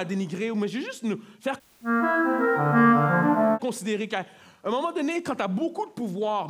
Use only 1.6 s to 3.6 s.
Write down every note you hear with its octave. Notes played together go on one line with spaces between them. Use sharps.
A#3
E4
C4
A#4
D3
A#3
D3
F3
D4
A3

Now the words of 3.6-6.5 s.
considérer qu'à un moment donné, quand tu as beaucoup de pouvoir,